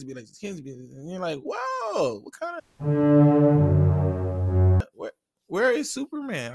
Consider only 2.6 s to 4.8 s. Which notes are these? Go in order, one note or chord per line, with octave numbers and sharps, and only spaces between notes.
D3
F#2
F#2